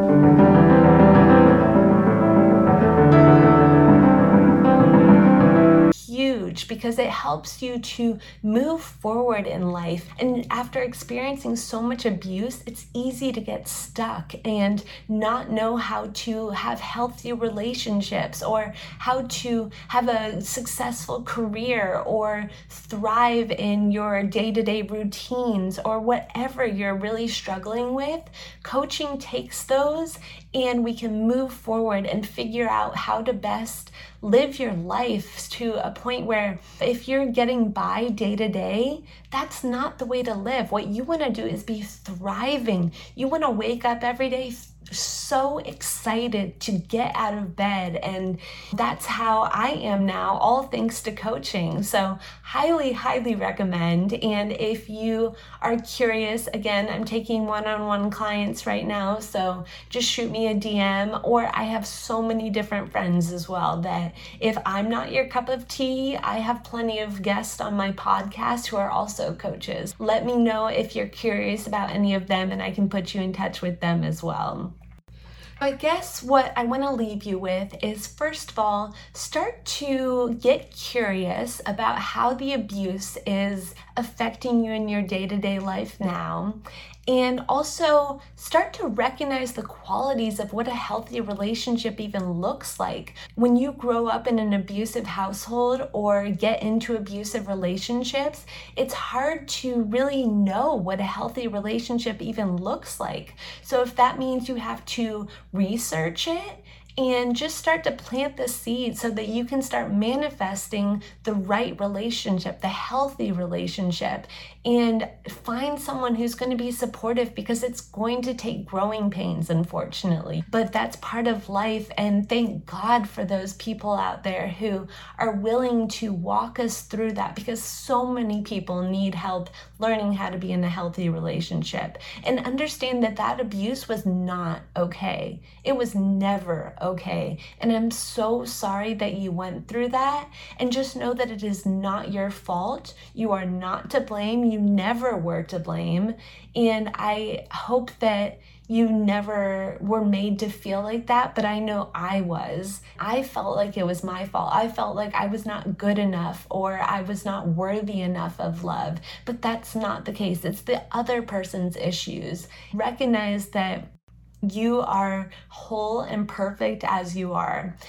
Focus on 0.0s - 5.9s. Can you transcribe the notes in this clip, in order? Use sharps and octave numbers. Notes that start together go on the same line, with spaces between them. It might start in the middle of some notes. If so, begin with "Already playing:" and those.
Already playing: G3 D4
D3
E2
G3
E3
C4
E2
G3
E3
C4
A2
E4
G3
A2
A2
E4
G3
A2
E2
A3
D3
E4
E2
A3
D3
E4
G2
C4
E3
G2
G2
C4
E3
G2
G2
C4
E3
E4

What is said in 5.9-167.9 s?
huge because it helps you to move forward in life. And after experiencing so much abuse, it's easy to get stuck and not know how to have healthy relationships or how to have a successful career or thrive in your day to day routines or whatever you're really struggling with. Coaching takes those and we can move forward and figure out how to best live your life to a point where if you're getting by day to day, that's not the way to live. What you want to do is be thriving. You want to wake up every day so excited to get out of bed. And that's how I am now, all thanks to coaching. So, highly, highly recommend. And if you are curious, again, I'm taking one on one clients right now. So, just shoot me a DM. Or I have so many different friends as well that if I'm not your cup of tea, I have plenty of guests on my podcast who are also coaches. Let me know if you're curious about any of them, and I can put you in touch with them as well. I guess what I want to leave you with is first of all, start to get curious about how the abuse is affecting you in your day to day life now and also start to recognize the qualities of what a healthy relationship even looks like. When you grow up in an abusive household or get into abusive relationships, it's hard to really know what a healthy relationship even looks like. So, if that means you have to research it, and just start to plant the seed so that you can start manifesting the right relationship, the healthy relationship, and find someone who's going to be supportive because it's going to take growing pains, unfortunately. But that's part of life. And thank God for those people out there who are willing to walk us through that because so many people need help learning how to be in a healthy relationship and understand that that abuse was not okay. It was never okay. And I'm so sorry that you went through that. And just know that it is not your fault. You are not to blame. You never were to blame. And I hope that you never were made to feel like that, but I know I was. I felt like it was my fault. I felt like I was not good enough or I was not worthy enough of love, but that's not the case. It's the other person's issues. Recognize that you are whole and perfect as you are.